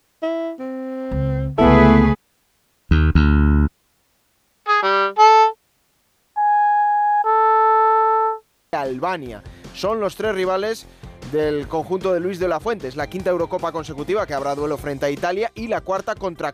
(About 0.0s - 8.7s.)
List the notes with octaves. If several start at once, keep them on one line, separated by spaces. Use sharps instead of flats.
E4
C4
C#2
C#2 D3 A3 B3 E4 G#4 A4 B4
D#2
D2
G#4
G3
A4
G#5
A4